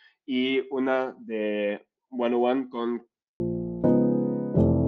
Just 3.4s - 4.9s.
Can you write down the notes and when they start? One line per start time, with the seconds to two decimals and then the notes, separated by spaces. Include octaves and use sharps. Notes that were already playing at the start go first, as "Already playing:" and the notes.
Already playing: A#1 A#2 F3
3.84 C#3 F3 G#3 B3 D#4
4.54 F1 F2 C3 E3 A3